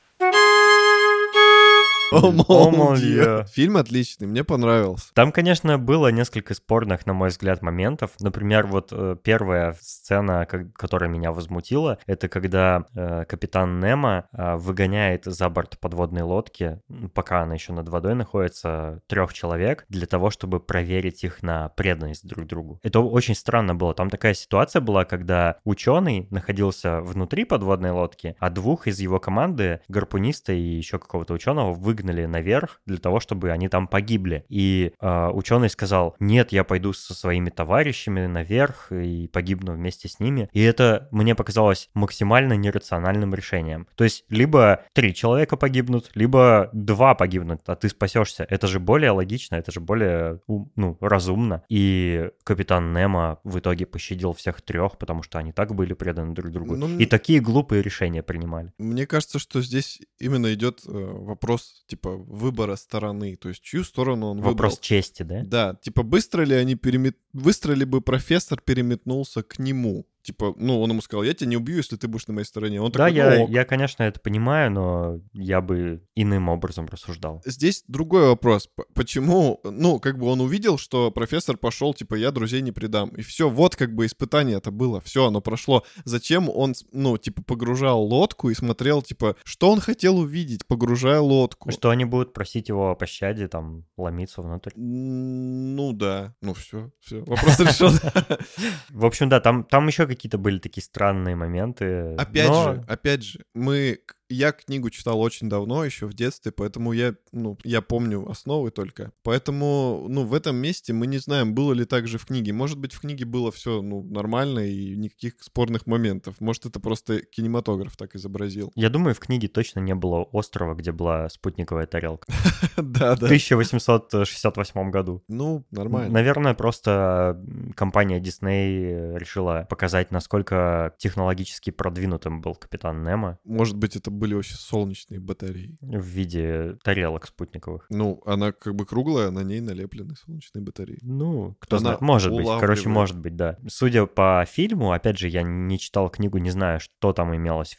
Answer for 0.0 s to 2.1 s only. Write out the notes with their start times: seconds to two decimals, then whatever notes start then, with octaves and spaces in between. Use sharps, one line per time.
0.20 F#4
0.32 G#4 C6
1.34 G#4 C#6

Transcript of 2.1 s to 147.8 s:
Фильм отличный, мне понравился. Там, конечно, было несколько спорных, на мой взгляд, моментов. Например, вот э, первая сцена, ко- которая меня возмутила, это когда э, капитан Немо э, выгоняет за борт подводной лодки, пока она еще над водой находится, трех человек, для того, чтобы проверить их на преданность друг другу. Это очень странно было. Там такая ситуация была, когда ученый находился внутри подводной лодки, а двух из его команды, гарпуниста и еще какого-то ученого, выгнали наверх для того, чтобы они там погибли. И ученый сказал, нет, я пойду со своими товарищами наверх и погибну вместе с ними. И это мне показалось максимально нерациональным решением. То есть либо три человека погибнут, либо два погибнут, а ты спасешься. Это же более логично, это же более ну, разумно. И капитан Немо в итоге пощадил всех трех, потому что они так были преданы друг другу. Ну, И такие глупые решения принимали. Мне кажется, что здесь именно идет э, вопрос, типа, выбора стороны. То есть, чью сторону он Вопрос выбрал. Чести, да? Да, типа, быстро ли они перемет... Быстро ли бы профессор переметнулся к нему? Типа, ну, он ему сказал, я тебя не убью, если ты будешь на моей стороне. Он Да, такой, я, «Ну, ок». я, конечно, это понимаю, но я бы иным образом рассуждал. Здесь другой вопрос. Почему, ну, как бы он увидел, что профессор пошел, типа, я друзей не предам. И все, вот как бы испытание это было. Все, оно прошло. Зачем он, ну, типа, погружал лодку и смотрел, типа, что он хотел увидеть, погружая лодку? Что они будут просить его о пощаде, там, ломиться внутрь. Ну да. Ну все, все. Вопрос решен. В общем, да, там, там еще какие-то были такие странные моменты. Опять но- же, опять же, мы... Я книгу читал очень давно, еще в детстве, поэтому я, ну, я помню основы только. Поэтому, ну, в этом месте мы не знаем, было ли так же в книге. Может быть, в книге было все, ну, нормально и никаких спорных моментов. Может, это просто кинематограф так изобразил. Я думаю, в книге точно не было острова, где была спутниковая тарелка. Да, В да. 1868 году. Ну, нормально. Наверное, просто компания Disney решила показать, насколько технологически продвинутым был капитан Немо. Может быть, это чтобы были вообще солнечные батареи. В виде тарелок спутниковых. Ну, она как бы круглая, на ней налеплены солнечные батареи. Ну, кто Она знает, может быть. Короче, может быть, да. Судя по фильму, опять же, я не читал книгу, не знаю, что там имелось в